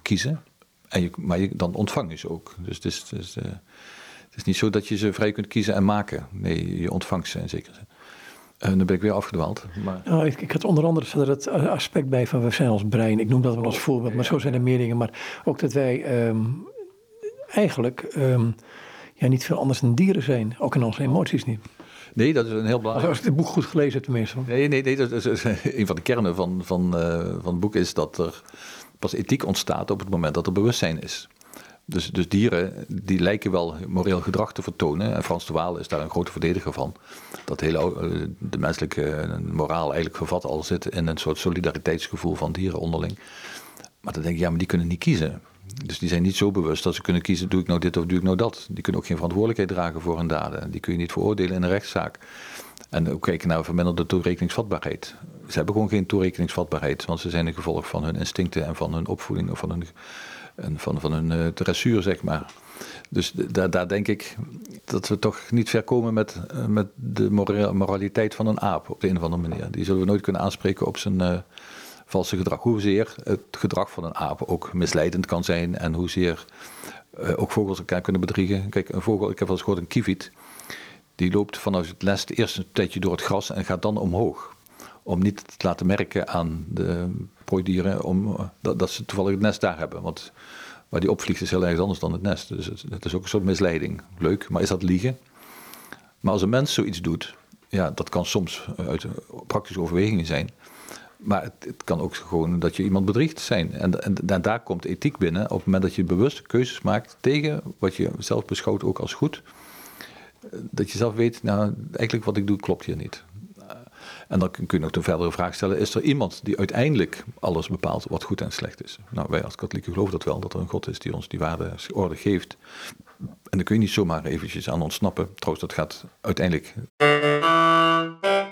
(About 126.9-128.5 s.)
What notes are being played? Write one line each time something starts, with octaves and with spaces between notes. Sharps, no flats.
D3
D3
E3
G3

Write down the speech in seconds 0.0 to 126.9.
kiezen, en je, maar je, dan ontvang je ze ook. Dus het is, het, is, uh, het is niet zo dat je ze vrij kunt kiezen en maken. Nee, je ontvangt ze in zekere zin. En dan ben ik weer afgedwaald. Maar... Oh, ik, ik, had onder andere er het aspect bij van we zijn als brein. Ik noem dat wel als voorbeeld, maar zo zijn er meer dingen. Maar ook dat wij um, eigenlijk um, ja, niet veel anders dan dieren zijn. Ook in onze emoties niet. Nee, dat is een heel belangrijk. Als ik het boek goed gelezen heb, tenminste. Nee, nee, nee. Dat is, een van de kernen van, van, uh, van het boek is dat er pas ethiek ontstaat op het moment dat er bewustzijn is. Dus, dus dieren die lijken wel moreel gedrag te vertonen. En Frans de Waal is daar een grote verdediger van. Dat hele, eh, de menselijke moraal eigenlijk gevat al zit in een soort solidariteitsgevoel van dieren onderling. Maar dan denk ik, ja, maar die kunnen niet kiezen. Dus die zijn niet zo bewust dat ze kunnen kiezen, doe ik nou dit of doe ik nou dat. Die kunnen ook geen verantwoordelijkheid dragen voor hun daden. Die kun je niet veroordelen in een rechtszaak. En ook kijken naar verminderde toerekeningsvatbaarheid. Ze hebben gewoon geen toerekeningsvatbaarheid, want ze zijn een gevolg van hun instincten en van hun opvoeding of van hun, van, van hun uh, dressuur, zeg maar. Dus daar, daar denk ik dat we toch niet ver komen met, eh, met de moraliteit van een aap op de een of andere manier. Die zullen we nooit kunnen aanspreken op zijn uh, valse gedrag. Hoezeer het gedrag van een aap ook misleidend kan zijn en hoezeer ook vogels elkaar kunnen bedriegen. Kijk, een vogel, ik heb wel eens gehoord een kievit, die loopt vanaf het nest eerst een tijdje door het gras en gaat dan omhoog. Om niet te laten merken aan de prooidieren om, dat, dat ze toevallig het nest daar hebben. Want waar die opvliegt is heel erg anders dan het nest. Dus het, is ook een soort misleiding. Leuk, maar is dat liegen? Maar als een mens zoiets doet, ja, dat kan soms uit praktische overwegingen zijn. Maar het, het, kan ook gewoon dat je iemand bedriegt zijn. En, en, en, daar komt ethiek binnen op het moment dat je bewuste keuzes maakt tegen wat je zelf beschouwt ook als goed. Dat je zelf weet, nou, eigenlijk wat ik doe klopt hier niet. En dan kun je nog een verdere vraag stellen: is er iemand die uiteindelijk alles bepaalt wat goed en slecht is? Nou, wij als katholieken geloven dat wel, dat er een God is die ons die waardeorde geeft. En dan kun je niet zomaar eventjes aan ontsnappen. Trouwens, dat gaat uiteindelijk